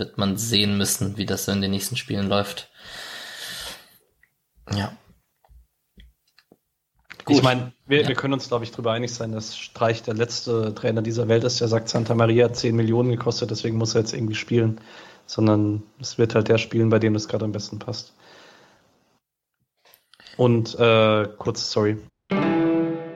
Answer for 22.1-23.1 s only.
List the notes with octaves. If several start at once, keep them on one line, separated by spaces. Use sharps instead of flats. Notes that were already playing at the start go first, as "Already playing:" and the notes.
G3
D3
E3